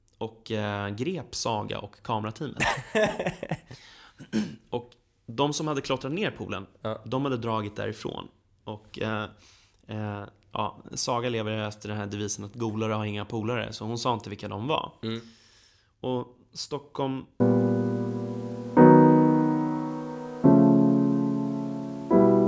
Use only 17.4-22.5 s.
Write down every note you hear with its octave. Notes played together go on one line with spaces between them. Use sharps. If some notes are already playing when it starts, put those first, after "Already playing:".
Already playing: A#2 G3 B3
D#3 F#3 B3 D#4
C#3 F3 A3
B2 G3 B3 E4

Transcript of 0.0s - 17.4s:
och eh, grep Saga och kamerateamet. och de som hade klottrat ner poolen, Ja. de hade dragit därifrån. Och eh, eh, ja, Saga lever efter den här devisen att golare har inga polare, så hon sa inte vilka de var. Och Stockholm